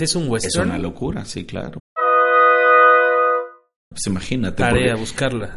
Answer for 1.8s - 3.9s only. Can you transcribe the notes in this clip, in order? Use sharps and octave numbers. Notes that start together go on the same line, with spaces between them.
F4 B4 D#5 D#6